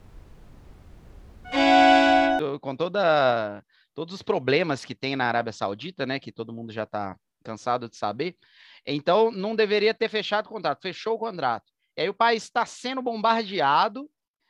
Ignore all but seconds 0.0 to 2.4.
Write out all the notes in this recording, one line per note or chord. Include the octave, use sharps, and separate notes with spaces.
C#4 E4 F#5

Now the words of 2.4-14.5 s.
com toda todos os problemas que tem na Arábia Saudita, né? Que todo mundo já está cansado de saber. Então, não deveria ter fechado o contrato. Fechou o contrato. E aí o país está sendo bombardeado